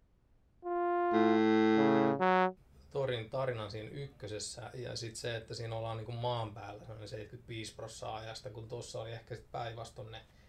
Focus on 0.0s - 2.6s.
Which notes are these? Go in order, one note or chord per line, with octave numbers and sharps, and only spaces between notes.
F4
A2
C#3
F#3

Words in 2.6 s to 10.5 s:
Torin tarinan siinä ykkösessä, ja sitten se, että siinä ollaan niin kuin maan päällä sellainen 75 prosenttia ajasta, kun tuossa oli ehkä sit päinvastoin ne,